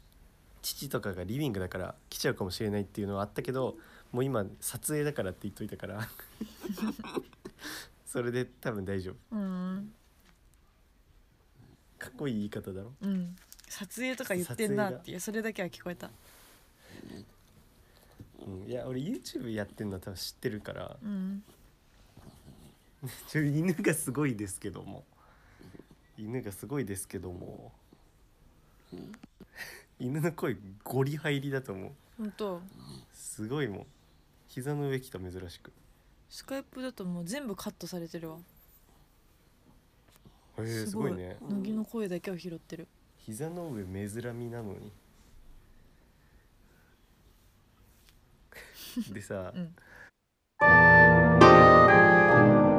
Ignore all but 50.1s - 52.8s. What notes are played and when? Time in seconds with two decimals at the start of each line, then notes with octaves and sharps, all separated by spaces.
50.61 E2 A#2 A#3 D5 A5
51.41 D4 F4 G4 A4 C5 D#5
51.88 G#1 F3 G#4 G5
52.28 G#1 B2 D#3 A#3 D4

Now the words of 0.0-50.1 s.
父とかがリビングだから来ちゃうかもしれないっていうのはあったけどもう今撮影だからって言っといたから。それで多分大丈夫。うん。かっこいい言い方だろ。うん。撮影とか言ってんなっていうそれだけは聞こえた。うん、いや俺 YouTube やってんのは多分知ってるから。うん。ちょ犬がすごいですけども。犬がすごいですけども犬の声ゴリ入りだと思う。ほんとすごいもん膝の上来た珍しく。スカイプだともう全部カットされてるわ。へえすごいね。乃木の声だけを拾ってる。膝の上珍みなのに。でさ、うん。